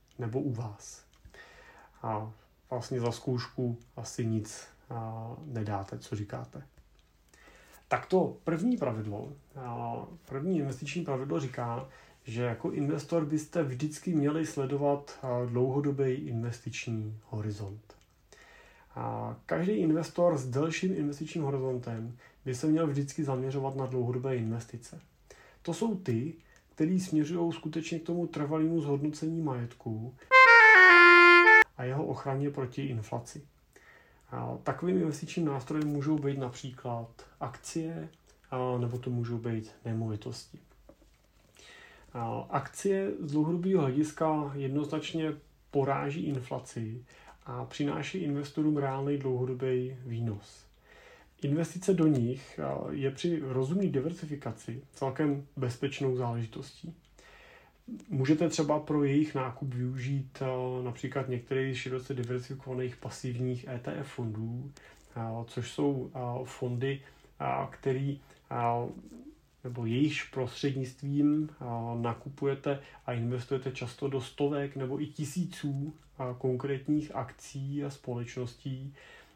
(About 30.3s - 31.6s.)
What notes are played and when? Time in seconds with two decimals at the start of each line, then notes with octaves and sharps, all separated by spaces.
30.32 C5
30.46 A#4
30.61 A4
30.75 F#4
30.89 F4
31.46 A4